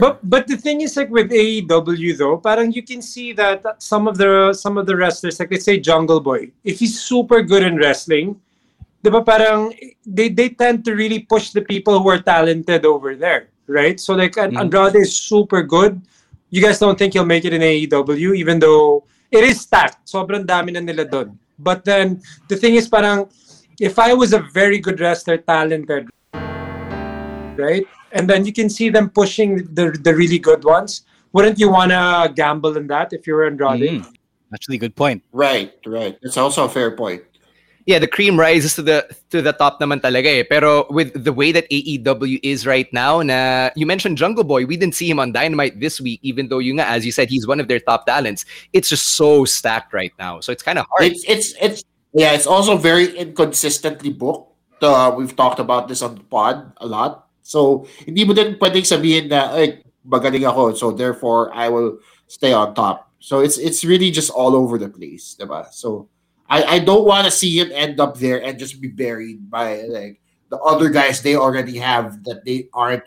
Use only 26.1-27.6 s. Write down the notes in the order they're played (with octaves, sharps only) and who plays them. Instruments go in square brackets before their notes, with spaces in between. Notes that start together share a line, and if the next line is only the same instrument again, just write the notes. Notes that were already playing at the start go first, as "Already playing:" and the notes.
[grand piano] F1 F2 D#3 A3
D2 C3 G3 D4 G4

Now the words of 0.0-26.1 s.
But but the thing is like with AEW though, parang you can see that some of the some of the wrestlers, like let's say Jungle Boy, if he's super good in wrestling, di ba parang they they tend to really push the people who are talented over there, right? So like An- mm-hmm. Andrade is super good. You guys don't think he'll make it in AEW, even though it is stacked. Sobrang dami na nila doon. But then the thing is parang if I was a very good wrestler, talented,